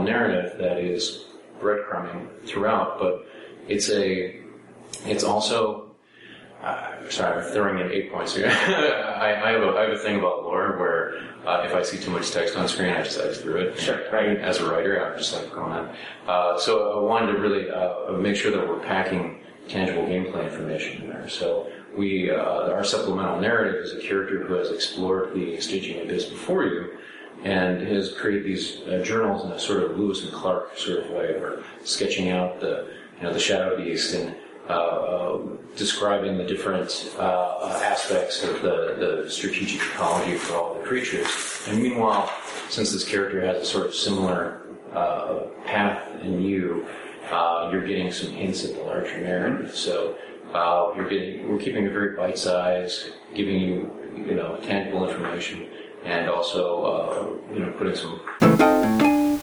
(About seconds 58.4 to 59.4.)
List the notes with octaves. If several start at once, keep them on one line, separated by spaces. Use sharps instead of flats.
G#2 C#3 E3 A3
C4 D#4 F4 A4 D#5 G5
A2
D4 G#5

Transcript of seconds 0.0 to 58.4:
narrative that is breadcrumbing throughout, but it's a it's also uh, sorry, I'm throwing in eight points here. I, I, have a, I have a thing about lore where uh, if I see too much text on screen, I just edit through it. Sure, right. As a writer, I'm just like going on. Uh, so I wanted to really uh, make sure that we're packing tangible gameplay information in there. So we, uh, our supplemental narrative is a character who has explored the Stygian abyss before you and has created these uh, journals in a sort of Lewis and Clark sort of way, or sketching out the, you know, the Shadow Beast and uh, describing the different uh, aspects of the, the strategic ecology for all the creatures. And meanwhile, since this character has a sort of similar uh, path in you, uh, you're getting some hints at the larger narrative. So uh, you're getting, we're keeping it very bite-sized, giving you, you know, tangible information, and also, uh, you know, putting some